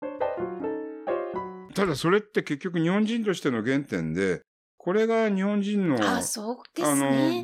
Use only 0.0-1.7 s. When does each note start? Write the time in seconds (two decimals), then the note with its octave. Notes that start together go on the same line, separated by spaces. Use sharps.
0.02 D4 C5 C#5
0.20 B4 C5 D5 D#5 G5 A5
0.37 F#3 F4
0.60 C#4 D#4 A4
1.07 F4 G4 C5 C#5 D#5 G5
1.33 F#3 B5